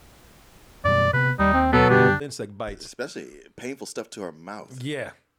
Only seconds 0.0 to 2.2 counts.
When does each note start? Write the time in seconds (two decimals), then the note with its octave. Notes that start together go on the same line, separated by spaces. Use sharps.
0.85 F#2 B2 G3 D5
1.13 C3 B3 B4
1.39 D#2 G3 D#4
1.54 C4
1.73 B2 F#3 B3 A4
1.90 F#1 D3 G3 D4 G4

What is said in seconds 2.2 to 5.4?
insect bites. Especially painful stuff to her mouth. Yeah,